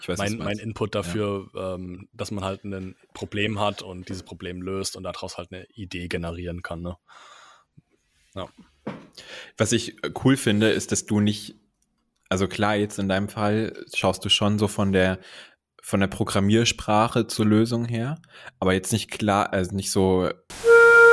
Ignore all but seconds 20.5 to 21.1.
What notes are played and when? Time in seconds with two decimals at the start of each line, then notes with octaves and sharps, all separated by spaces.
20.64 A#4